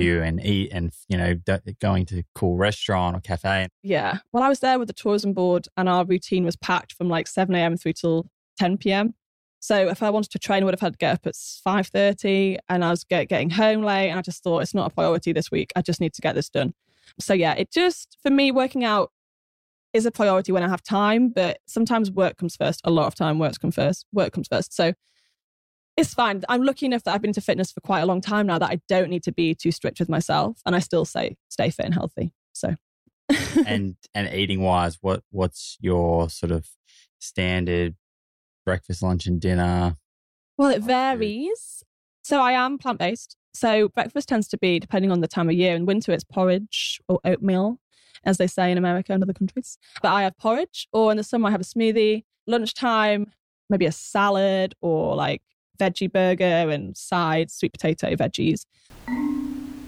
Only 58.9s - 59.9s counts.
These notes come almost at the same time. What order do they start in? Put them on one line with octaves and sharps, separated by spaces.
B3 C4 D4